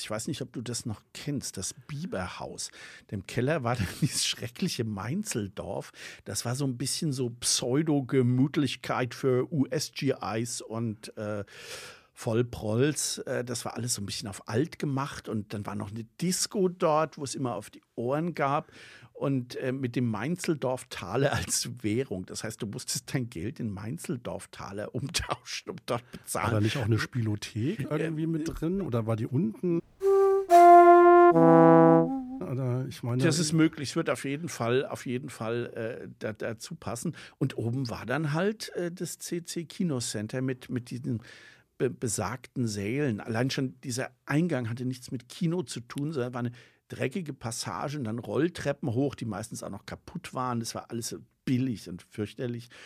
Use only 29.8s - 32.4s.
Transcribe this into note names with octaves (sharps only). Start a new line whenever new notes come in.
G4
F4 F5
E3 C4